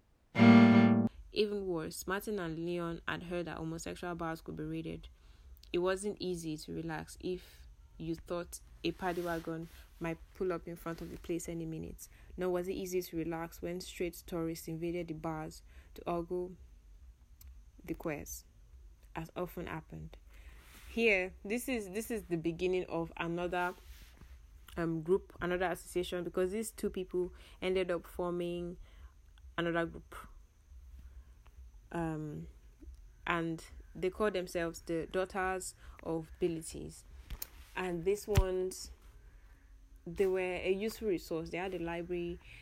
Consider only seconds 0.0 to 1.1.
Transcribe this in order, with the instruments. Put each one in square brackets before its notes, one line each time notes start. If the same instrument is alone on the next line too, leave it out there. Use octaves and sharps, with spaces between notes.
[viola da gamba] A2 G3 A#3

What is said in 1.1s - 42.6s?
Even worse, Martin and Lyon had heard that homosexual bars could be raided. It wasn't easy to relax if you thought a paddy wagon might pull up in front of the place any minute. Nor was it easy to relax when straight tourists invaded the bars to ogle the queers, as often happened. here this is this is the beginning of another um group another association because these two people ended up forming another group um and they call themselves the daughters of Bilitis. And these ones they were a useful resource. They had a library.